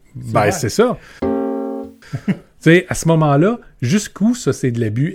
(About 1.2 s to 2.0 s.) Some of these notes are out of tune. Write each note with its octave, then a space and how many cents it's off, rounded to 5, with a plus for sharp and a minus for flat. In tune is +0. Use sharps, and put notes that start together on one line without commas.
A#3 -45 C#4 -35 G4 +0